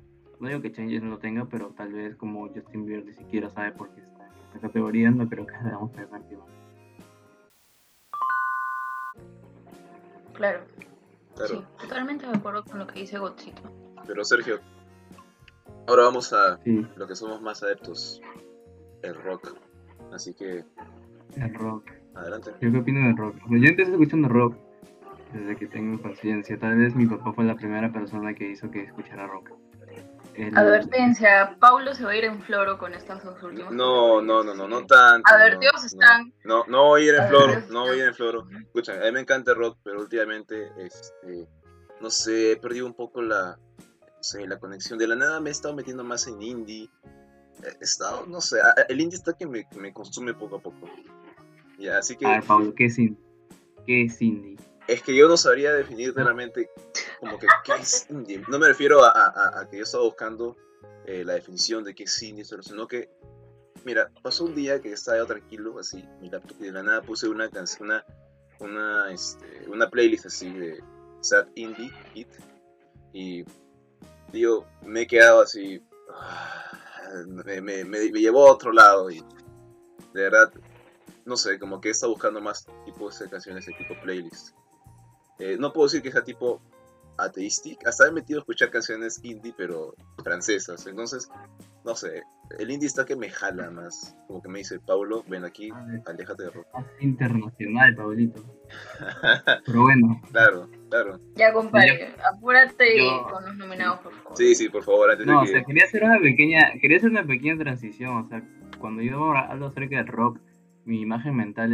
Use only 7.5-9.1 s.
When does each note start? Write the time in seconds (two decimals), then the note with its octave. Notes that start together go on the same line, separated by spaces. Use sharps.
8.14 D6
8.22 C6
8.30 F#6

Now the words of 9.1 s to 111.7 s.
Claro. Sí, totalmente de acuerdo con lo que dice Godzito. Pero Sergio, ahora vamos a lo que somos más adeptos, el rock. Así que... El rock. Adelante. ¿Yo qué opino del rock? yo empecé escuchando rock desde que tengo conciencia. Tal vez mi papá fue la primera persona que hizo que escuchara rock. El- Advertencia, Paulo se va a ir en floro con estas dos últimas. No, no, no, no, no tanto. Advertidos no, están. No, no voy a ir en floro, no voy a ir en floro. Escucha, a mí me encanta el rock, pero últimamente, este, no sé, he perdido un poco la, no sé, la conexión. De la nada me he estado metiendo más en indie. He estado, no sé, a- el indie está que me, me consume poco a poco. Ya, así que A ver, Pablo, ¿qué es indie? ¿Qué es indie? es que yo no sabría definir realmente como que qué es indie. No me refiero a, que yo estaba buscando eh, la definición de qué es indie, sino que, mira, pasó un día que estaba yo tranquilo, así, mi laptop, y de la nada puse una canción, una, una, este, playlist así de Sad Indie Hit, y, digo, me he quedado así, ah, me, me- me- me llevó a otro lado, y de verdad, no sé, como que he estado buscando más tipos de canciones de tipo playlist. Eh, no puedo decir que sea tipo ateístic, hasta he metido a escuchar canciones indie, pero francesas. Entonces, no sé, el indie está que me jala más. Como que me dice, Paulo, ven aquí, aléjate de rock. más internacional, Pablito. Pero bueno, claro, claro. Ya, compadre, apúrate Yo- con los nominados, por favor. Sí, sí, por favor, antes no, o de sea, que... quería hacer una pequeña, quería hacer una pequeña transición, o sea, cuando yo hablo acerca del rock, mi imagen mental